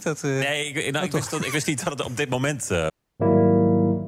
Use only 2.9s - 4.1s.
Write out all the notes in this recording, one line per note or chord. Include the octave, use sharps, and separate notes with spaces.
G#2 D#3 F#3 G3 A#3 E4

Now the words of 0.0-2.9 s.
Dat, uh... Nee, ik, nou, ik, wist dat, ik, wist niet dat het op dit moment uh,